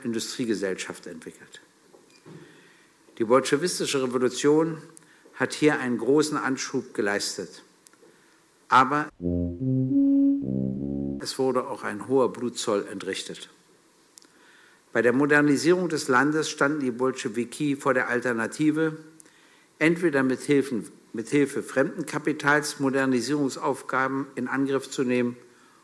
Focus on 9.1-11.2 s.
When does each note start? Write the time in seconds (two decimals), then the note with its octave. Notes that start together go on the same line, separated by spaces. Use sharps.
9.21 F2
9.60 C3
9.90 C#4
10.42 C2
10.75 C#2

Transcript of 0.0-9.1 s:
Industriegesellschaft entwickelt. Die bolschewistische Revolution hat hier einen großen Anschub geleistet. Aber